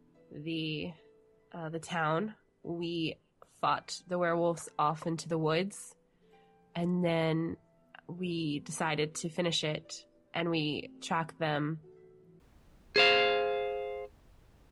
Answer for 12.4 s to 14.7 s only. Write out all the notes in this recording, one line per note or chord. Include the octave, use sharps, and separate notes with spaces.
G#4 C5 F5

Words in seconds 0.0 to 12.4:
the uh, the town, we fought the werewolves off into the woods, and then we decided to finish it, and we tracked them